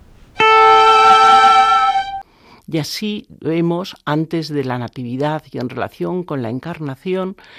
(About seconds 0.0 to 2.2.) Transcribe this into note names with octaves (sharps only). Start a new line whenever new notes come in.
A4 G5 E6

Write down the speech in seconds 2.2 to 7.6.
Y así vemos antes de la Natividad y en relación con la Encarnación